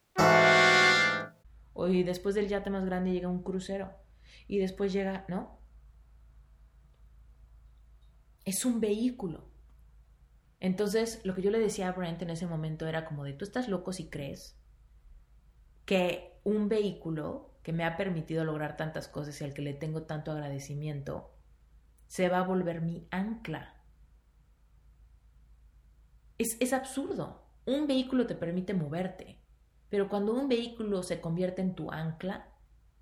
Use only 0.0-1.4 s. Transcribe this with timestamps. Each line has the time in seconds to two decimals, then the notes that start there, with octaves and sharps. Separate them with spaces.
0.19 G#2 E3 A3 D4 F#4 G4 F5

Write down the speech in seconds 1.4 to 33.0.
O y después del yate más grande llega un crucero. Y después llega, ¿no? Es un vehículo. Entonces, lo que yo le decía a Brent en ese momento era como de, tú estás loco si crees que un vehículo que me ha permitido lograr tantas cosas y al que le tengo tanto agradecimiento, se va a volver mi ancla. Es, es absurdo. Un vehículo te permite moverte, pero cuando un vehículo se convierte en tu ancla,